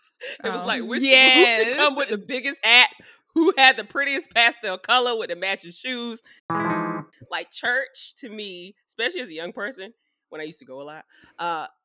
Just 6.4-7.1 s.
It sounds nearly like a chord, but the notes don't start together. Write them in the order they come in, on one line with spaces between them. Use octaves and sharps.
E3 G#3 E4 F3 D#4